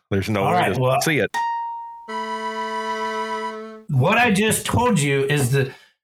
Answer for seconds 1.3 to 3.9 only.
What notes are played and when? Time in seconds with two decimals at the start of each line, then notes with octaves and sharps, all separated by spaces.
1.34 A#5
2.09 A3 B5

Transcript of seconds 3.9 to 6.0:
What I just told you is the